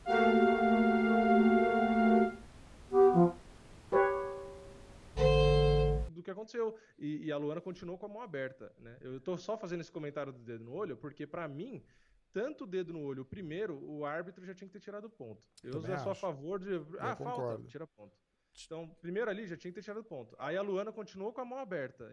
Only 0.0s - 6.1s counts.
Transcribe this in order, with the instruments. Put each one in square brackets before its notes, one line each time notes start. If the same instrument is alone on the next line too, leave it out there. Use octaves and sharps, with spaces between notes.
[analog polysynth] A3 A#3 F#4 G4 F5
[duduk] B3 [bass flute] G4
[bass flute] F3
[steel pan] G4 B4 C#5
[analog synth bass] A1 [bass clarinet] D3 [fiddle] C5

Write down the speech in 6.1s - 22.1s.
do que aconteceu. E, e a Luana continuou com a mão aberta, né? Eu tô só fazendo esse comentário do dedo no olho, porque pra mim, tanto o dedo no olho, o primeiro, o árbitro já tinha que ter tirado ponto. Eu Também já sou a acho. favor de. Ah, falta, concordo. tira ponto. Então, primeiro ali já tinha que ter tirado ponto. Aí a Luana continuou com a mão aberta.